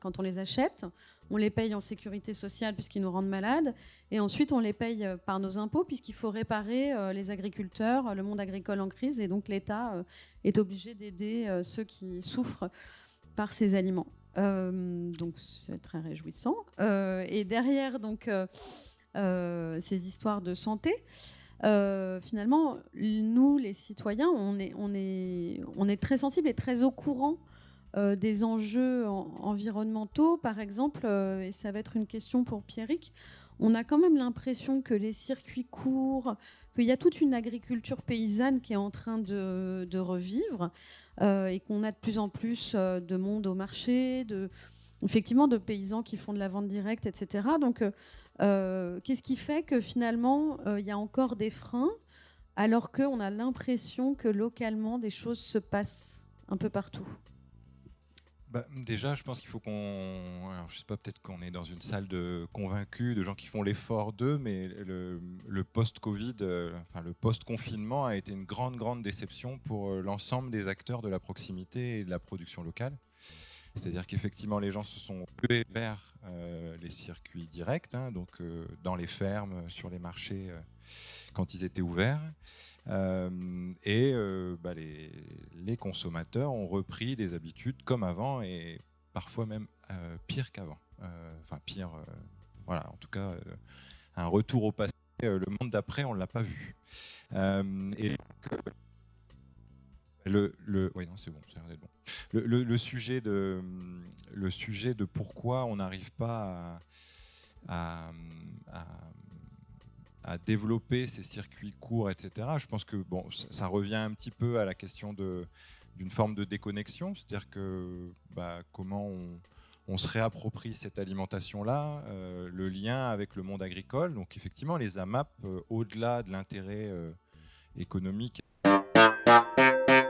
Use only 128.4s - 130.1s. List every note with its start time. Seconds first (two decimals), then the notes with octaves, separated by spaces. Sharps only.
128.65 G2
128.95 A2
129.27 A#2
129.58 C3
129.88 C3